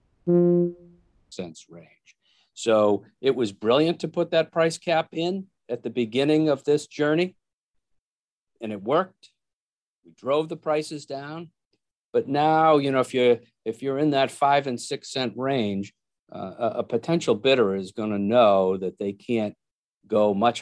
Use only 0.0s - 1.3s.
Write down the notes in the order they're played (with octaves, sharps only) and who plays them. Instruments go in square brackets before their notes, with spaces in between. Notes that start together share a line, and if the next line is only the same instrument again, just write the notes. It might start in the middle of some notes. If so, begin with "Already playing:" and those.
[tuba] F3